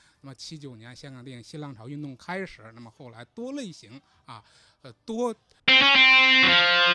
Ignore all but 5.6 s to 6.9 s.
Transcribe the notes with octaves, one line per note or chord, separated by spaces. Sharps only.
C4
C#4
C4
F#3
F3